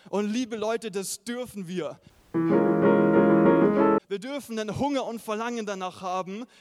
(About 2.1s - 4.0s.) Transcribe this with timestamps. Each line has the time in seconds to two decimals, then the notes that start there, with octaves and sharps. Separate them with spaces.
2.34 E3
2.50 G#3 C#4 F4 A#4
2.66 E3
2.82 G#3 C#4 F4 A#4
2.98 E3
3.13 G#3 C#4 F4 A#4
3.29 E3
3.45 G#3 C#4 F4 A#4
3.62 G#3
3.76 C#4 E4 A4